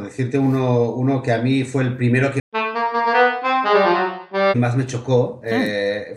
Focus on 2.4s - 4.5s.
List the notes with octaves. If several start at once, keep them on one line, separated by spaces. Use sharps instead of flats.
A3
A#3
A#3
A#3
B3
C4
G#3
G3
F3
F#3
G3